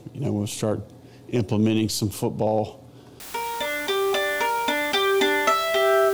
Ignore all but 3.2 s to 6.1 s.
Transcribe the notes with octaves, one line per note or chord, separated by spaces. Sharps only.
A#4
D4
G4
D4
A#4
D4
G4
D4
E5
G4